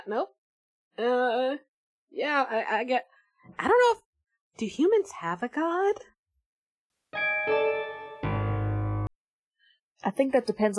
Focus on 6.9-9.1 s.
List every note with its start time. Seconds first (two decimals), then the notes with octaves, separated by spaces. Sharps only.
7.13 D#5 G#5 D7
7.47 A4 D5 A5
8.23 G#1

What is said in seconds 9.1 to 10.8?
I think that depends